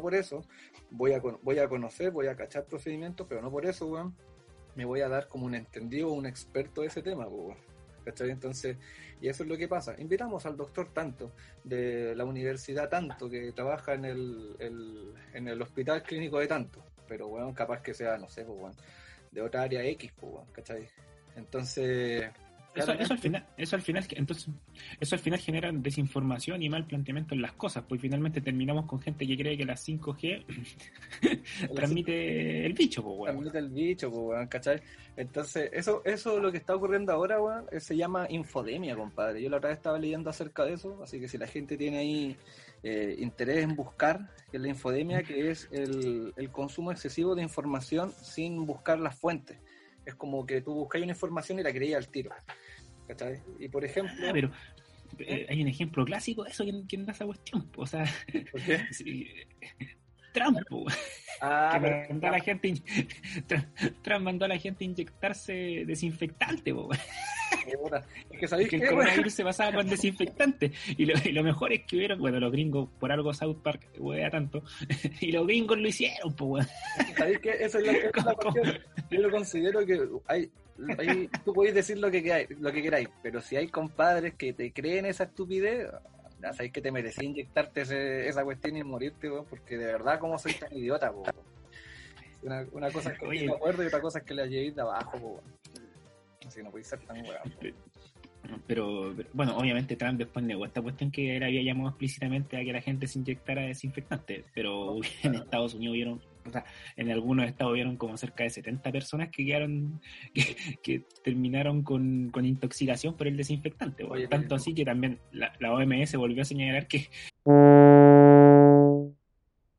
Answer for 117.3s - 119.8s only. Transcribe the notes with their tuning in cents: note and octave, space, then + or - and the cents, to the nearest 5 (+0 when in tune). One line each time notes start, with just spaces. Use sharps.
D3 -40